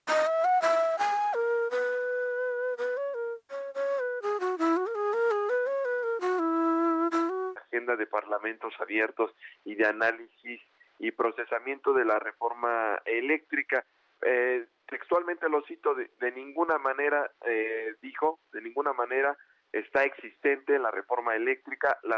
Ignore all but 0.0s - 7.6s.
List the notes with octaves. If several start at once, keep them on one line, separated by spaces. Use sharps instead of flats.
D#5
E5
F#5
E5
G#5
A#4
B4
B4
C#5
A#4
C#5
C#5
B4
G#4
F#4
E4
F#4
A#4
G#4
A#4
G#4
B4
C#5
B4
A#4
F#4
E4
E4
F#4